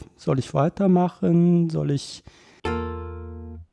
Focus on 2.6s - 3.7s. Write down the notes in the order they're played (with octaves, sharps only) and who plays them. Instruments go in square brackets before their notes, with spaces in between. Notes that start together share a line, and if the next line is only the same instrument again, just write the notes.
[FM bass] E2 [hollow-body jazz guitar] A#3 F4 A4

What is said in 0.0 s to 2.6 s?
soll ich weitermachen? Soll ich